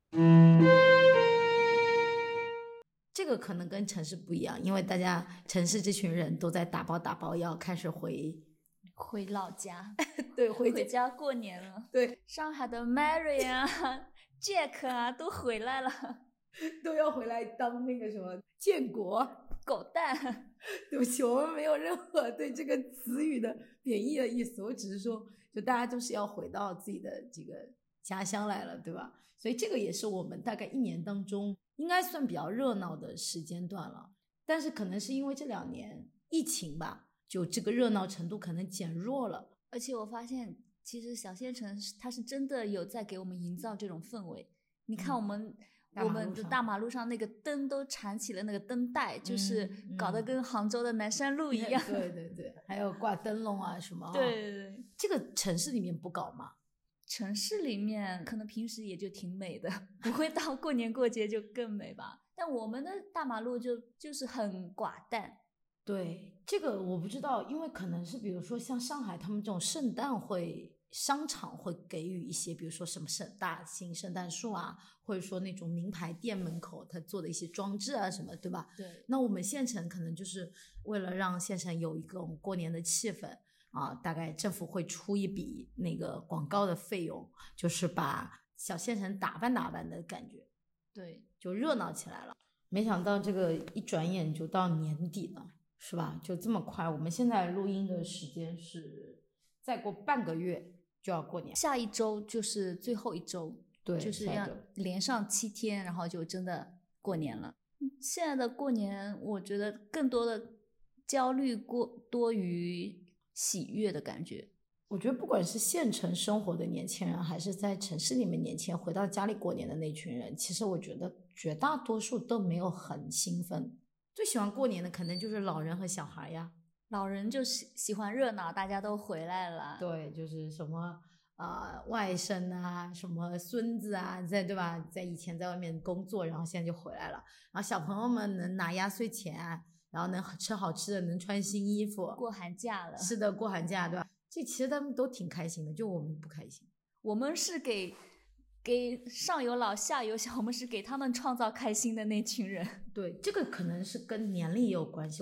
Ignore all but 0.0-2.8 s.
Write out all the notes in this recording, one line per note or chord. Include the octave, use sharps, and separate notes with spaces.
E3
C5
A#4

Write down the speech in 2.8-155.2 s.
这个可能跟城市不一样，因为大家城市这群人都在打包打包，要开始回。回老家，对，回家过年了。对，上海的 Mary 啊，Jack 啊，都回来了，都要回来当那个什么建国狗蛋。对不起，我们没有任何对这个词语的贬义的意思，我只是说，就大家都是要回到自己的这个家乡来了，对吧？所以这个也是我们大概一年当中应该算比较热闹的时间段了。但是可能是因为这两年疫情吧。就这个热闹程度可能减弱了，而且我发现，其实小县城它是真的有在给我们营造这种氛围。你看我们我们的大马路上那个灯都缠起了那个灯带，就是搞得跟杭州的南山路 一样。对对对，还有挂灯笼啊什么。对对对，这个城市里面不搞吗？城市里面可能平时也就挺美的，不会到过年过节就更美吧。但我们的大马路就就是很寡淡。对这个我不知道，因为可能是比如说像上海他们这种圣诞会商场会给予一些，比如说什么圣大型圣诞树啊，或者说那种名牌店门口他做的一些装置啊什么，对吧？对，那我们县城可能就是为了让县城有一个我们过年的气氛啊，大概政府会出一笔那个广告的费用，就是把小县城打扮打扮的感觉，对，就热闹起来了。没想到这个一转眼就到年底了，是吧？就这么快。我们现在录音的时间是再过半个月就要过年，下一周就是最后一周，对，就是要连上七天，然后就真的过年了。现在的过年，我觉得更多的焦虑过多于喜悦的感觉。我觉得不管是县城生活的年轻人，还是在城市里面年轻人回到家里过年的那群人，其实我觉得绝大多数都没有很兴奋。最喜欢过年的可能就是老人和小孩呀。老人就喜喜欢热闹，大家都回来了。对，就是什么啊、外甥啊，什么孙子啊，在对吧？在以前在外面工作，然后现在就回来了。然后小朋友们能拿压岁钱，然后能吃好吃的，能穿新衣服。过寒假了，是的，过寒假对吧？这其实他们都挺开心的，就我们不开心。我们是给给上有老下有小，我们是给他们创造开心的那群人。对，这个可能是跟年龄也有关系。